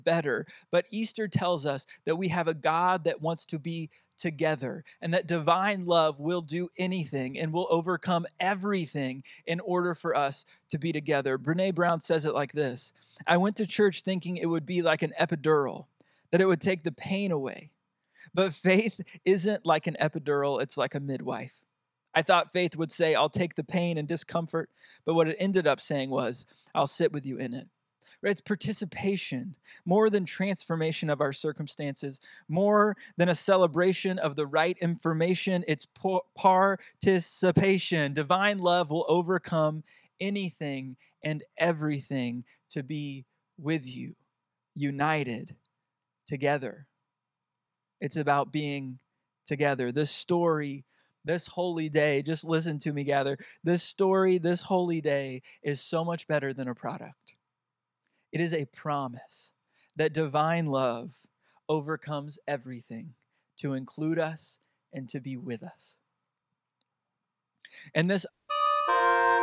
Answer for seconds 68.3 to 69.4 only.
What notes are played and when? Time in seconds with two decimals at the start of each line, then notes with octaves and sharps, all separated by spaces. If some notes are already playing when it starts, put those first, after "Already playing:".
68.50 D5 D#6
68.88 F4 A#4 C5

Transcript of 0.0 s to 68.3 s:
better, but Easter tells us that we have a God that wants to be together and that divine love will do anything and will overcome everything in order for us to be together. Brene Brown says it like this I went to church thinking it would be like an epidural, that it would take the pain away. But faith isn't like an epidural, it's like a midwife. I thought faith would say, I'll take the pain and discomfort, but what it ended up saying was, I'll sit with you in it. Right? It's participation, more than transformation of our circumstances, more than a celebration of the right information. It's participation. Divine love will overcome anything and everything to be with you, united together. It's about being together. This story this holy day, just listen to me, gather. This story, this holy day is so much better than a product. It is a promise that divine love overcomes everything to include us and to be with us. And this